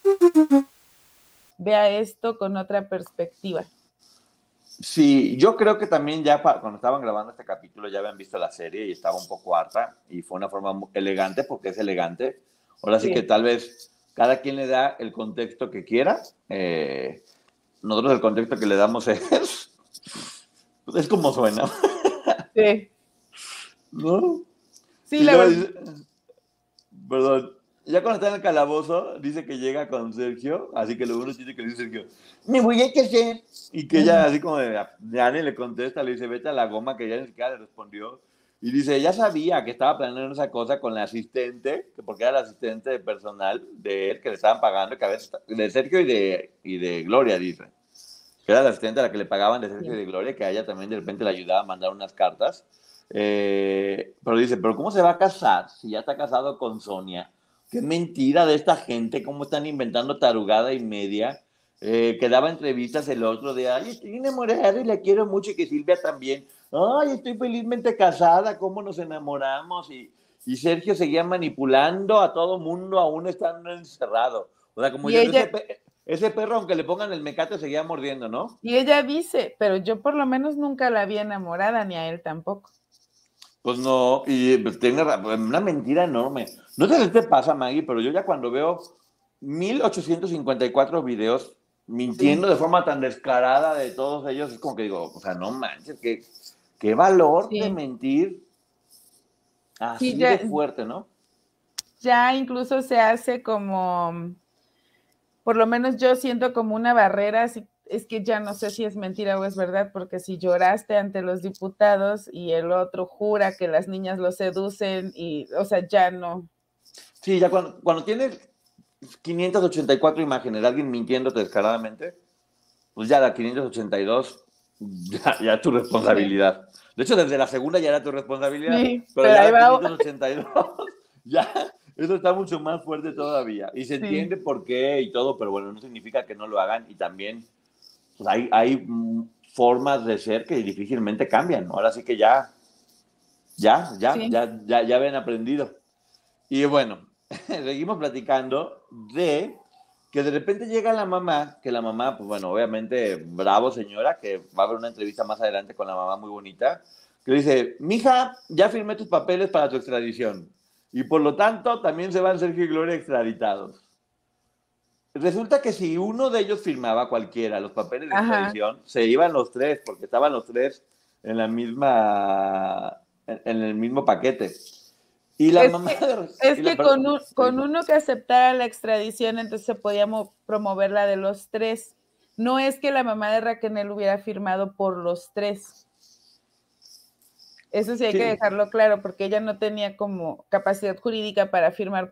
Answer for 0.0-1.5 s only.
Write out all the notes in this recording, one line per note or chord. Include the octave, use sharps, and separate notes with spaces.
G4
F4
D#4
C#4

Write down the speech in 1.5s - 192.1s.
vea esto con otra perspectiva. Sí, yo creo que también ya cuando estaban grabando este capítulo ya habían visto la serie y estaba un poco harta y fue una forma elegante porque es elegante. Ahora sí, Sí. que tal vez cada quien le da el contexto que quiera. eh, nosotros el contexto que le damos es, pues, es como suena, Sí, ¿no? sí Y la verdad. perdón, ya cuando está en el calabozo dice que llega con Sergio, así que lo uno tiene que dice Sergio, me voy a casar. Y que ella así como de, Yane le contesta, le dice, vete a la goma, que ya ni siquiera le respondió. Y dice, ella sabía que estaba planeando esa cosa con la asistente, que porque era la asistente de personal de él, que le estaban pagando, que a veces, de Sergio y de, y de Gloria, dice. Que era la asistente a la que le pagaban de Sergio y de Gloria, que a ella también de repente le ayudaba a mandar unas cartas. Eh, pero dice, pero ¿cómo se va a casar si ya está casado con Sonia? Qué mentira de esta gente, cómo están inventando tarugada y media. eh, que daba entrevistas el otro de, ay, estoy enamorada y la quiero mucho y que Silvia también, ay, estoy felizmente casada, cómo nos enamoramos y, y Sergio seguía manipulando a todo mundo aún estando encerrado. O sea, como yo, ese, perro, aunque le pongan el mecate, seguía mordiendo, ¿no? Y ella dice, pero yo por lo menos nunca la vi enamorada, ni a él tampoco. Pues no, y pues, tiene una mentira enorme. No sé qué te pasa, Maggie, pero yo ya cuando veo 1854 videos mintiendo de forma tan descarada de todos ellos, es como que digo, o sea, no manches, qué, qué valor de mentir así de fuerte, ¿no? Ya incluso se hace como, por lo menos yo siento como una barrera, es que ya no sé si es mentira o es verdad, porque si lloraste ante los diputados y el otro jura que las niñas lo seducen y, o sea, ya no. Sí, ya cuando, cuando tienes 584 imágenes de alguien mintiéndote descaradamente, pues ya la 582 ya, ya tu responsabilidad. De hecho, desde la segunda ya era tu responsabilidad, pero, ya la 582 ya eso está mucho más fuerte todavía. Y se entiende por qué y todo, pero bueno, no significa que no lo hagan. Y también pues hay, hay formas de ser que difícilmente cambian. Ahora sí que ya, ya, ya, ya, ya, ya habían aprendido. Y bueno, seguimos platicando de que de repente llega la mamá, que la mamá, pues bueno, obviamente, bravo señora, que va a haber una entrevista más adelante con la mamá muy bonita, que dice, mija, ya firmé tus papeles para tu extradición. Y por lo tanto, también se van Sergio y Gloria extraditados. Resulta que si uno de ellos firmaba cualquiera los papeles de extradición, se iban los tres, porque estaban los tres en la misma, en el mismo paquete. Y la es mamá. Que, es que con, con, uno que aceptara la extradición, entonces se podía promover la de los tres. No es que la mamá de Raquel hubiera firmado por los tres. Eso sí hay que dejarlo claro, porque ella no tenía como capacidad jurídica para firmar